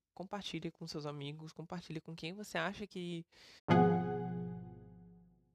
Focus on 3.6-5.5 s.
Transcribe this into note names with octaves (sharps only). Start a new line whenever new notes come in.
G#1 B2 F3 G#4 F#5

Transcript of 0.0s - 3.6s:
compartilhe com seus amigos, compartilhe com quem você acha que,